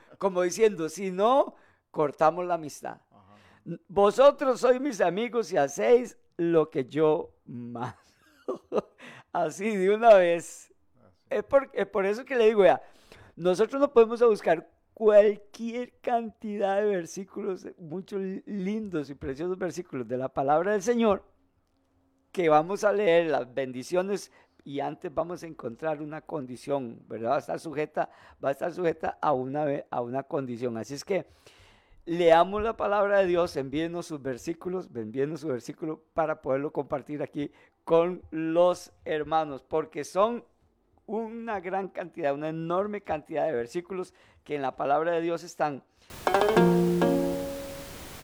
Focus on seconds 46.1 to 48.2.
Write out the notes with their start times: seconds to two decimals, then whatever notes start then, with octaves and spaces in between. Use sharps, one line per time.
46.27 F#3
46.34 G3
46.41 G#3
46.49 A3
46.56 F3 A#3
47.02 A#3 C#4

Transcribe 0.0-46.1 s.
Como diciendo, si no, cortamos la amistad. Vosotros sois mis amigos si hacéis lo que yo mando. Así de una vez. Es por, es por eso que le digo, ya, nosotros no podemos buscar cualquier cantidad de versículos, muchos lindos y preciosos versículos de la palabra del Señor, que vamos a leer las bendiciones y antes vamos a encontrar una condición, ¿verdad? Va a estar sujeta, va a estar sujeta a una, a una condición. Así es que leamos la palabra de Dios, envíenos sus versículos, envíenos su versículo para poderlo compartir aquí con los hermanos, porque son una gran cantidad, una enorme cantidad de versículos que en la palabra de Dios están